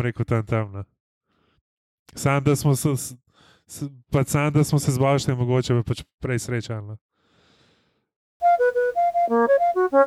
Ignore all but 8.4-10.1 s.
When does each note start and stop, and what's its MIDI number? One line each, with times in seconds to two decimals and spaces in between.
8.42 8.55 77
8.59 8.69 71
8.75 8.90 71
8.95 9.09 77
9.14 9.28 77
9.29 9.46 58
9.48 9.56 73
9.59 9.71 77
9.75 9.86 66
9.92 10.01 61